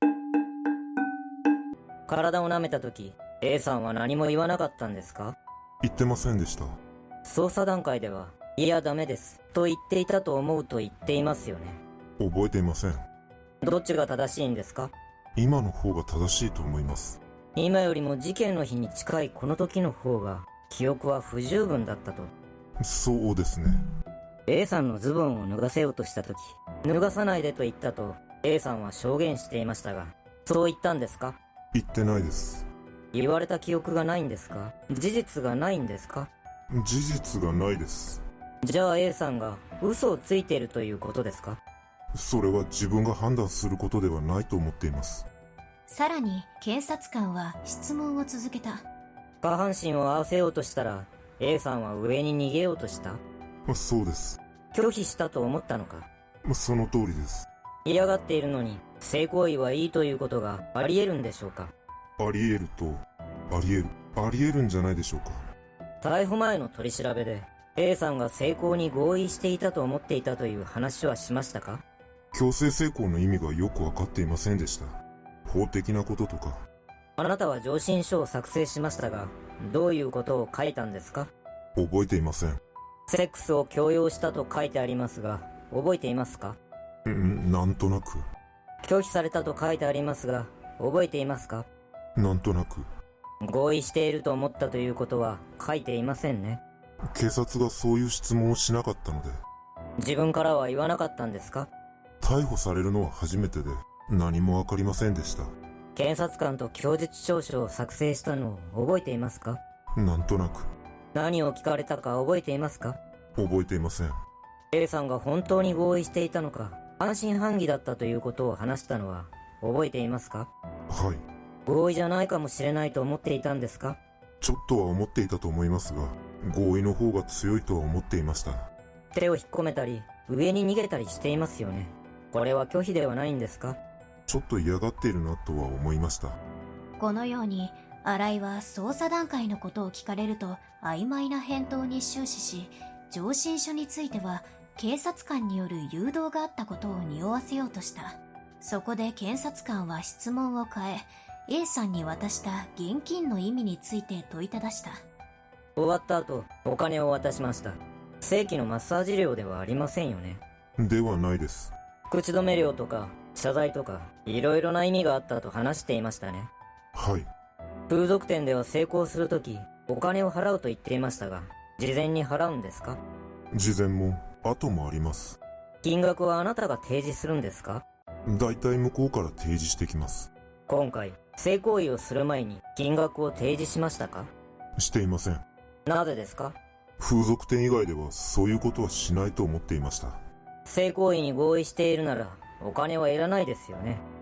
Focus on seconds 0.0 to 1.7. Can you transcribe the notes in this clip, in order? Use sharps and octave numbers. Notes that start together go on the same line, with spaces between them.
D4
D4
D4
C#4
D4